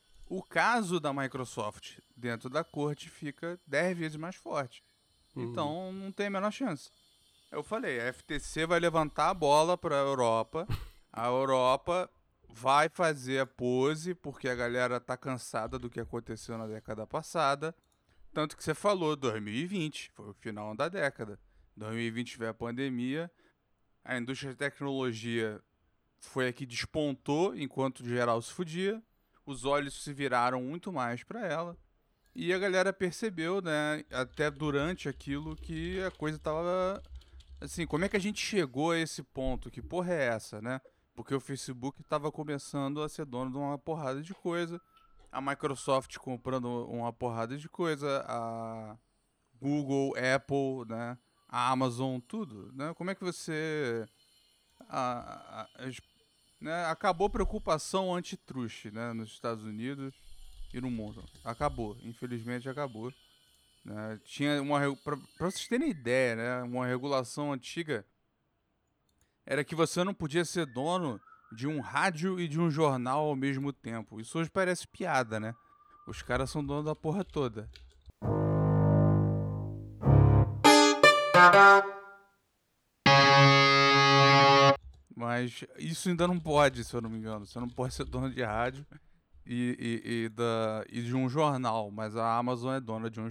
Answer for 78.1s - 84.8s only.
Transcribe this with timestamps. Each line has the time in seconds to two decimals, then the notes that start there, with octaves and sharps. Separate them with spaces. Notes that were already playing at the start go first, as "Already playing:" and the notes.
78.25 G#1
80.03 C#2 G#2
80.64 D4 G#4
81.03 D5
81.34 F3
81.53 G3
83.07 C#4 G#4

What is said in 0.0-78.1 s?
o caso da Microsoft dentro da corte fica 10 vezes mais forte. Uhum. Então não tem a menor chance. Eu falei, a FTC vai levantar a bola para a Europa. A Europa vai fazer a pose porque a galera tá cansada do que aconteceu na década passada. Tanto que você falou, 2020 foi o final da década. 2020 veio a pandemia. A indústria de tecnologia foi a que despontou enquanto geral se fudia os olhos se viraram muito mais para ela. E a galera percebeu, né, até durante aquilo, que a coisa tava. Assim, como é que a gente chegou a esse ponto? Que porra é essa, né? Porque o Facebook tava começando a ser dono de uma porrada de coisa. A Microsoft comprando uma porrada de coisa. A Google, Apple, né? A Amazon, tudo, né? Como é que você. A, a, as né, acabou a preocupação anti-truste né, nos Estados Unidos e no mundo. Acabou, infelizmente acabou. Né, tinha uma para vocês terem ideia, né, uma regulação antiga era que você não podia ser dono de um rádio e de um jornal ao mesmo tempo. Isso hoje parece piada, né? Os caras são donos da porra toda.